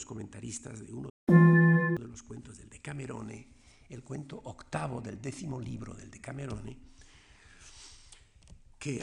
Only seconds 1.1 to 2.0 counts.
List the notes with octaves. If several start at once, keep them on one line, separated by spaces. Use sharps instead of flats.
E3 F4